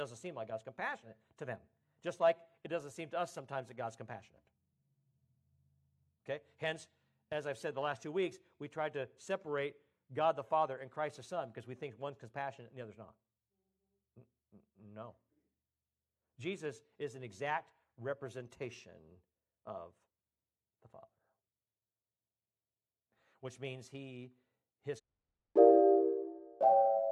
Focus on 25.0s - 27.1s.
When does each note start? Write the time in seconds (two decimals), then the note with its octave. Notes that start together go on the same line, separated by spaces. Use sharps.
25.56 E4 G4 A#4 D5 F5
26.61 C#5 E5 G5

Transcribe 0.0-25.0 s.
doesn't seem like God's compassionate to them. Just like it doesn't seem to us sometimes that God's compassionate. Okay? Hence, as I've said the last two weeks, we tried to separate God the Father and Christ the Son because we think one's compassionate and the other's not. No. Jesus is an exact representation of the Father. Which means he his